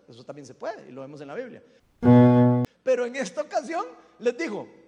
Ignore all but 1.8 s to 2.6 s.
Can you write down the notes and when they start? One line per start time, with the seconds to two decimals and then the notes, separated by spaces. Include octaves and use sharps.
2.03 B2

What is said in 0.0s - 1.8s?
Eso también se puede y lo vemos en la Biblia.